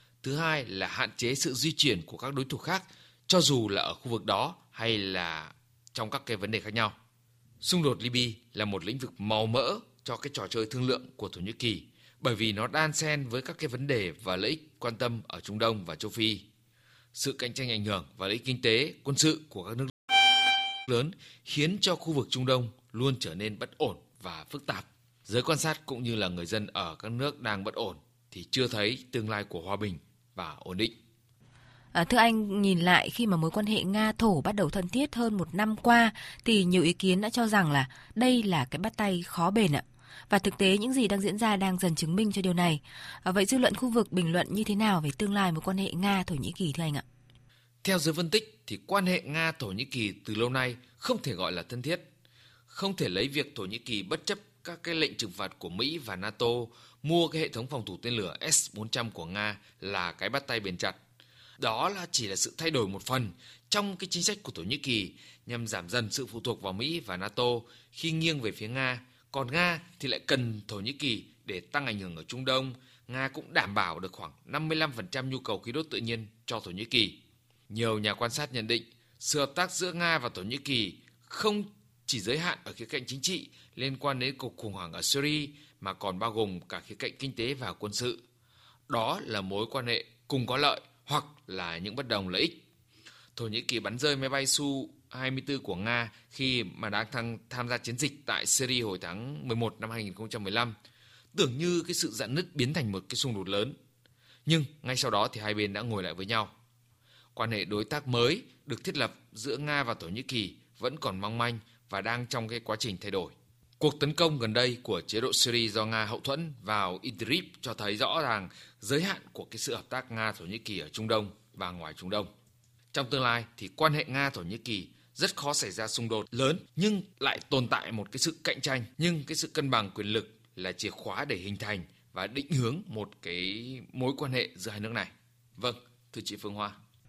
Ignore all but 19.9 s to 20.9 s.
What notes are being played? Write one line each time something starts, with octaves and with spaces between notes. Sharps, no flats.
G5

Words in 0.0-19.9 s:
thứ hai là hạn chế sự di chuyển của các đối thủ khác cho dù là ở khu vực đó hay là trong các cái vấn đề khác nhau. Xung đột Libya là một lĩnh vực màu mỡ cho cái trò chơi thương lượng của Thổ Nhĩ Kỳ bởi vì nó đan xen với các cái vấn đề và lợi ích quan tâm ở Trung Đông và châu Phi. Sự cạnh tranh ảnh hưởng và lợi ích kinh tế, quân sự của các nước